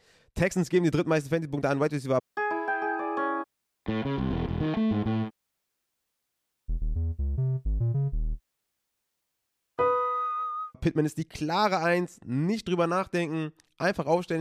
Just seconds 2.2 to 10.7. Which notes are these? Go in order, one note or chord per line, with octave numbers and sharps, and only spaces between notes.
G#4
E4
G5
G#4
D5
C#4
A2
C#3
C2
E1
E1
D#3
A3
G#2
A2
E1
D#1
E2
C#2
C3
G#1
A#2
C#3
D#1
B4 D#6